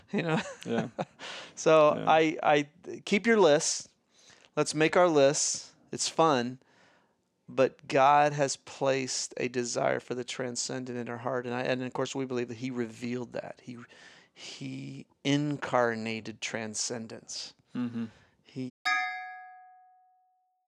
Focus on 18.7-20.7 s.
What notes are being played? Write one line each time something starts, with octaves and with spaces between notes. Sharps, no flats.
F#5 D#6 G#6 A6 C7 D7